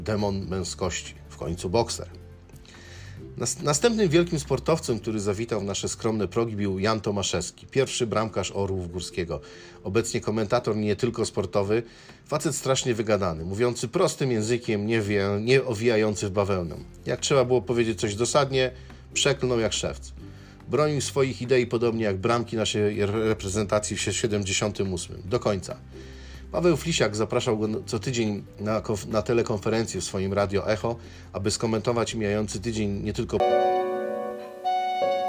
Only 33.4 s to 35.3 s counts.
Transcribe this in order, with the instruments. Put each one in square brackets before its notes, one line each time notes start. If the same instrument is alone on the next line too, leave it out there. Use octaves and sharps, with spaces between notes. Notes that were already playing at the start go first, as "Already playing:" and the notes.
Already playing: [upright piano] F#4 B4 C#5 D5 [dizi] F#5
[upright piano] D5
[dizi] F#5
[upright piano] C#5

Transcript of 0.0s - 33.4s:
demon męskości. W końcu bokser. Następnym wielkim sportowcem, który zawitał w nasze skromne progi, był Jan Tomaszewski, pierwszy bramkarz Orłów Górskiego. Obecnie komentator nie tylko sportowy, facet strasznie wygadany, mówiący prostym językiem, nie, wie, nie owijający w bawełnę. Jak trzeba było powiedzieć coś dosadnie, przeklnął jak szewc. Bronił swoich idei podobnie jak bramki naszej reprezentacji w 78. Do końca. Paweł Flisiak zapraszał go co tydzień na, na telekonferencję w swoim radio Echo, aby skomentować mijający tydzień nie tylko